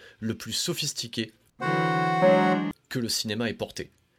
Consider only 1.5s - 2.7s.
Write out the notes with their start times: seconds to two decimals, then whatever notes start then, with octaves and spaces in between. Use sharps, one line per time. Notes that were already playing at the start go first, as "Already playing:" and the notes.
1.61 D3 E3 F#3 F#4 C5 F#5
2.22 F#3 G#3 D4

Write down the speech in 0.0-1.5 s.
le plus sophistiqué